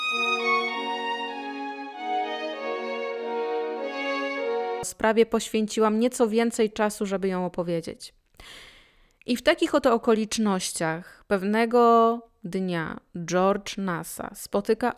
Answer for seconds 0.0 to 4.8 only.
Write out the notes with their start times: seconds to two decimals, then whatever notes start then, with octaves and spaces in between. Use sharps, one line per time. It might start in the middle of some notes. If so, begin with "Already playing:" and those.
Already playing: D#6
0.13 A#3 F#4
0.44 C#6
0.74 A#3 C#4 F#4 A#5
1.36 C#4 G#4 G#5
1.98 A#3 D#4 G#4 F#5
2.28 D#5
2.59 A#3 F#4 C#5
3.21 A#3 D#4 F#4 A#4
3.82 C#4 G#4 C#5
4.44 A#3 F#4 A#4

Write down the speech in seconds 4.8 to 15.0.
sprawie poświęciłam nieco więcej czasu, żeby ją opowiedzieć. I w takich oto okolicznościach pewnego dnia George Nasa spotyka